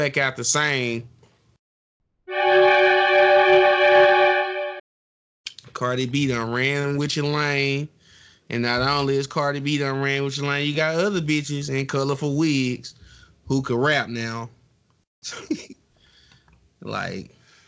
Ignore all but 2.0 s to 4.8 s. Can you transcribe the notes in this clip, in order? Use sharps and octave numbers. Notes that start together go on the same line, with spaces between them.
F#4 D5 G5 G#5